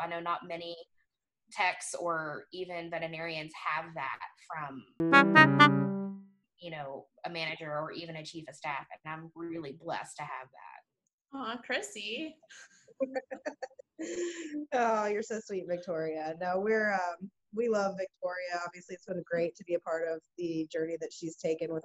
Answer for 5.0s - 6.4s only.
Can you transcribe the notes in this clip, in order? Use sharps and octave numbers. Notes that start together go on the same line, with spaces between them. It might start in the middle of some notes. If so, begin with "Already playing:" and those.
Already playing: E3
G3 C#4
C#3 D#4
G3 D4